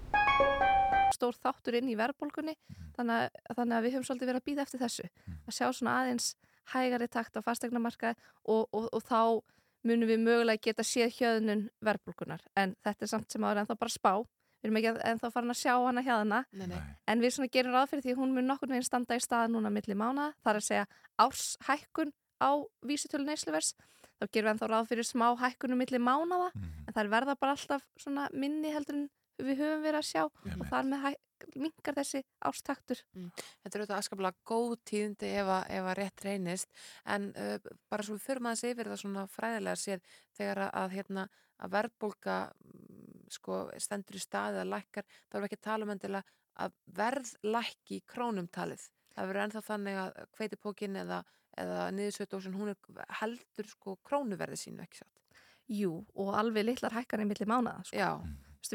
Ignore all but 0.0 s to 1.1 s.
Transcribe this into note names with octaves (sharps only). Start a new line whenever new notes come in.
G#5
C#6
C#5
G5
G5